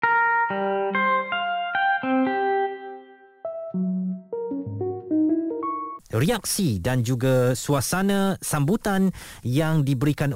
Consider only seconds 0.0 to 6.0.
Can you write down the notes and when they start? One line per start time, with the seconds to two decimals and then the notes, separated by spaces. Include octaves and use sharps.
0.03 A#4
0.50 G3
0.95 C5
1.32 F5
1.75 G5
2.03 C4
2.27 G4
3.45 E5
3.74 F#3
4.33 A#4
4.51 C#4
4.66 G#2
4.81 F#4
5.11 D#4
5.29 E4
5.51 A#4
5.63 C#6